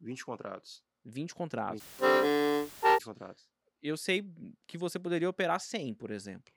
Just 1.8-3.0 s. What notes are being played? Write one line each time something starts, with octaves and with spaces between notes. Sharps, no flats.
D3 G3 C4
D3
G4 A#4 A5